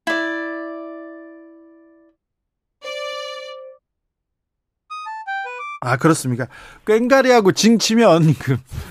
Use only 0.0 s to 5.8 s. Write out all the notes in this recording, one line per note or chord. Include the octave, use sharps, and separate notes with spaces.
E4 D5
C5 D5
D#6
A5
G5
B4
D6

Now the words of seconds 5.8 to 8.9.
아, 그렇습니까? 꽹가리하고 징치면 그,